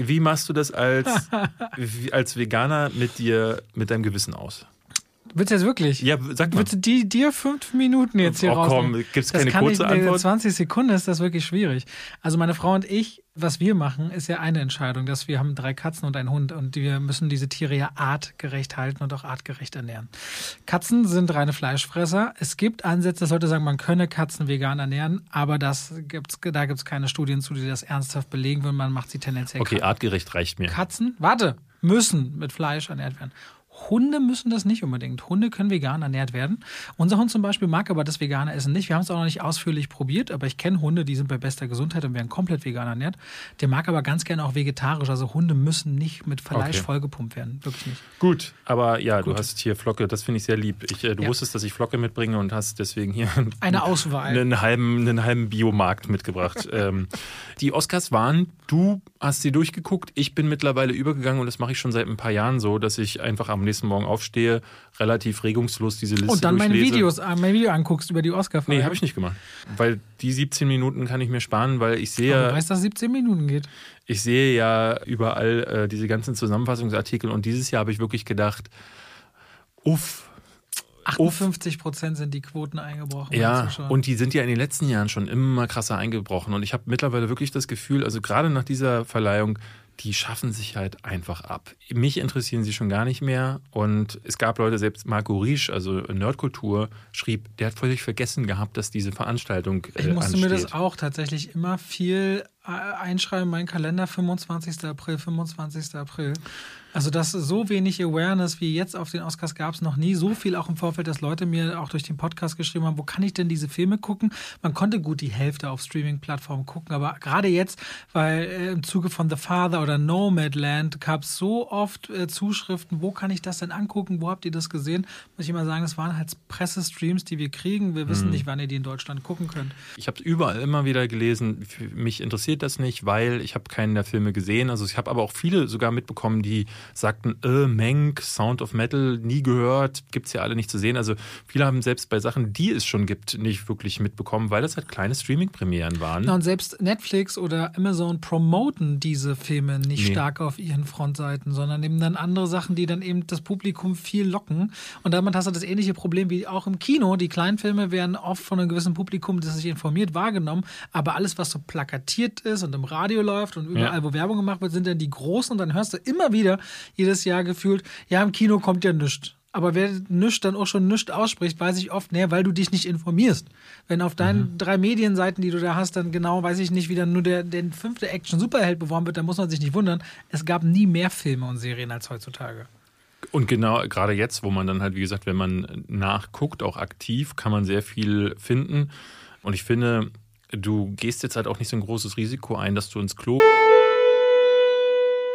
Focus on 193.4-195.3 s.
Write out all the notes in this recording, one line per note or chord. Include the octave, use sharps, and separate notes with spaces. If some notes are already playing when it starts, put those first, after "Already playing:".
Already playing: A4
B4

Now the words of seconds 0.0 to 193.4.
Wie machst du das als, als Veganer mit dir, mit deinem Gewissen aus? Willst du jetzt wirklich? Ja, sag mal. Willst du die, dir fünf Minuten jetzt hier oh, komm, gibt es keine kurze ich, Antwort? 20 Sekunden ist das wirklich schwierig. Also meine Frau und ich, was wir machen, ist ja eine Entscheidung, dass wir haben drei Katzen und einen Hund und wir müssen diese Tiere ja artgerecht halten und auch artgerecht ernähren. Katzen sind reine Fleischfresser. Es gibt Ansätze, dass Leute sagen, man könne Katzen vegan ernähren, aber das gibt's, da gibt es keine Studien zu, die das ernsthaft belegen würden. Man macht sie tendenziell Okay, artgerecht reicht mir. Katzen, warte, müssen mit Fleisch ernährt werden. Hunde müssen das nicht unbedingt. Hunde können vegan ernährt werden. Unser Hund zum Beispiel mag aber das vegane Essen nicht. Wir haben es auch noch nicht ausführlich probiert, aber ich kenne Hunde, die sind bei bester Gesundheit und werden komplett vegan ernährt. Der mag aber ganz gerne auch vegetarisch. Also Hunde müssen nicht mit Fleisch okay. vollgepumpt werden. Wirklich nicht. Gut, aber ja, Gut. du hast hier Flocke. Das finde ich sehr lieb. Ich, äh, du ja. wusstest, dass ich Flocke mitbringe und hast deswegen hier eine Auswahl. Einen halben, einen halben Biomarkt mitgebracht. ähm, die Oscars waren, du hast sie durchgeguckt. Ich bin mittlerweile übergegangen und das mache ich schon seit ein paar Jahren so, dass ich einfach am nächsten Morgen aufstehe, relativ regungslos diese Liste Und dann meine Videos, äh, mein Video anguckst über die oscar Nee, habe ich nicht gemacht. Weil die 17 Minuten kann ich mir sparen, weil ich sehe. Aber du weißt, dass 17 Minuten geht. Ich sehe ja überall äh, diese ganzen Zusammenfassungsartikel und dieses Jahr habe ich wirklich gedacht, uff, 58 Prozent sind die Quoten eingebrochen. Ja, und die sind ja in den letzten Jahren schon immer krasser eingebrochen. Und ich habe mittlerweile wirklich das Gefühl, also gerade nach dieser Verleihung, die schaffen sich halt einfach ab. Mich interessieren sie schon gar nicht mehr. Und es gab Leute, selbst Marco Riesch, also Nerdkultur, schrieb, der hat völlig vergessen gehabt, dass diese Veranstaltung. Äh, ich musste ansteht. mir das auch tatsächlich immer viel äh, einschreiben, mein Kalender 25. April, 25. April. Also das so wenig Awareness wie jetzt auf den Oscars gab es noch nie. So viel auch im Vorfeld, dass Leute mir auch durch den Podcast geschrieben haben, wo kann ich denn diese Filme gucken? Man konnte gut die Hälfte auf Streaming-Plattformen gucken, aber gerade jetzt, weil äh, im Zuge von The Father oder Nomadland gab es so oft äh, Zuschriften, wo kann ich das denn angucken? Wo habt ihr das gesehen? Muss ich immer sagen, es waren halt Pressestreams, die wir kriegen. Wir wissen hm. nicht, wann ihr die in Deutschland gucken könnt. Ich habe überall immer wieder gelesen, mich interessiert das nicht, weil ich habe keinen der Filme gesehen. Also ich habe aber auch viele sogar mitbekommen, die sagten, äh, Menk, Sound of Metal, nie gehört, gibt's ja alle nicht zu sehen. Also viele haben selbst bei Sachen, die es schon gibt, nicht wirklich mitbekommen, weil das halt kleine Streaming-Premieren waren. Na, und selbst Netflix oder Amazon promoten diese Filme nicht nee. stark auf ihren Frontseiten, sondern eben dann andere Sachen, die dann eben das Publikum viel locken. Und damit hast du das ähnliche Problem wie auch im Kino. Die kleinen Filme werden oft von einem gewissen Publikum, das sich informiert, wahrgenommen. Aber alles, was so plakatiert ist und im Radio läuft und überall, ja. wo Werbung gemacht wird, sind dann die großen und dann hörst du immer wieder, jedes Jahr gefühlt, ja, im Kino kommt ja nichts. Aber wer nichts dann auch schon nichts ausspricht, weiß ich oft, näher, weil du dich nicht informierst. Wenn auf deinen mhm. drei Medienseiten, die du da hast, dann genau, weiß ich nicht, wie dann nur der, der fünfte Action-Superheld beworben wird, dann muss man sich nicht wundern. Es gab nie mehr Filme und Serien als heutzutage. Und genau, gerade jetzt, wo man dann halt, wie gesagt, wenn man nachguckt, auch aktiv, kann man sehr viel finden. Und ich finde, du gehst jetzt halt auch nicht so ein großes Risiko ein, dass du ins Klo